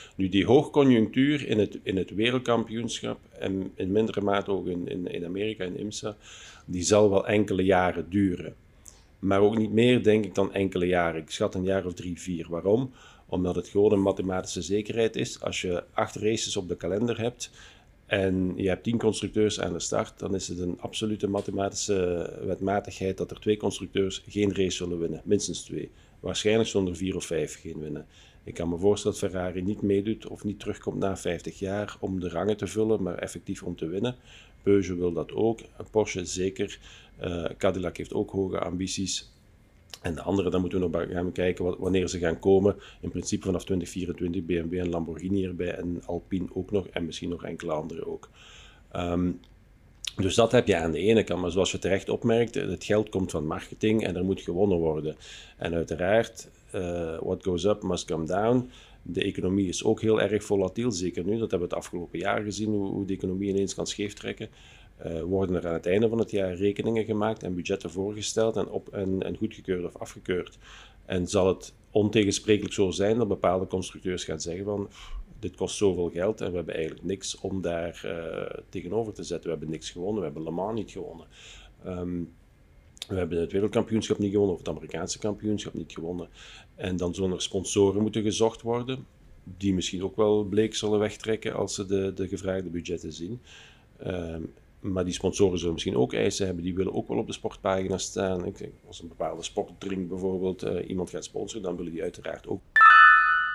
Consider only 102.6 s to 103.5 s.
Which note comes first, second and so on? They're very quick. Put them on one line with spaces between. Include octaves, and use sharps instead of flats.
A6 E6 D#6 F#6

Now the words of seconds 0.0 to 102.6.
Nu, die hoogconjunctuur in het, in het wereldkampioenschap en in mindere mate ook in, in, in Amerika, in IMSA, die zal wel enkele jaren duren. Maar ook niet meer, denk ik, dan enkele jaren. Ik schat een jaar of drie, vier. Waarom? Omdat het gewoon een mathematische zekerheid is. Als je acht races op de kalender hebt en je hebt tien constructeurs aan de start, dan is het een absolute mathematische wetmatigheid dat er twee constructeurs geen race zullen winnen. Minstens twee. Waarschijnlijk zonder vier of vijf geen winnen. Ik kan me voorstellen dat Ferrari niet meedoet of niet terugkomt na 50 jaar om de rangen te vullen, maar effectief om te winnen. Peugeot wil dat ook, Porsche zeker. Uh, Cadillac heeft ook hoge ambities. En de andere, dan moeten we nog gaan kijken wanneer ze gaan komen. In principe vanaf 2024 BMW en Lamborghini erbij en Alpine ook nog en misschien nog enkele andere ook. Um, dus dat heb je aan de ene kant. Maar zoals je terecht opmerkt, het geld komt van marketing en er moet gewonnen worden. En uiteraard, uh, what goes up must come down. De economie is ook heel erg volatiel, zeker nu. Dat hebben we het afgelopen jaar gezien, hoe, de economie ineens kan scheeftrekken. Uh, worden er aan het einde van het jaar rekeningen gemaakt en budgetten voorgesteld en, op, en, en goedgekeurd of afgekeurd. En zal het ontegensprekelijk zo zijn dat bepaalde constructeurs gaan zeggen van dit kost zoveel geld en we hebben eigenlijk niks om daar uh, tegenover te zetten. We hebben niks gewonnen, we hebben Le Mans niet gewonnen. Um, we hebben het wereldkampioenschap niet gewonnen of het Amerikaanse kampioenschap niet gewonnen. En dan zullen er sponsoren moeten gezocht worden, die misschien ook wel bleek zullen wegtrekken als ze de, de gevraagde budgetten zien. Um, maar die sponsoren zullen misschien ook eisen hebben. Die willen ook wel op de sportpagina staan. Ik als een bepaalde sportdrink bijvoorbeeld uh, iemand gaat sponsoren, dan willen die uiteraard ook